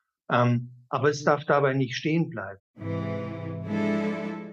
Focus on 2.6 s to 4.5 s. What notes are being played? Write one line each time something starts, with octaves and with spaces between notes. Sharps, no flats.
G#2 C3 E3
F3 G#3 D4 E4 A4